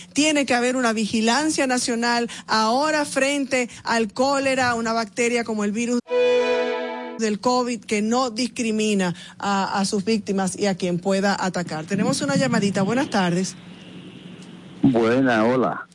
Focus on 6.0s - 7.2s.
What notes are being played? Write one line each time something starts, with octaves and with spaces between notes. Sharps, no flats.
B3 E4 A4 B4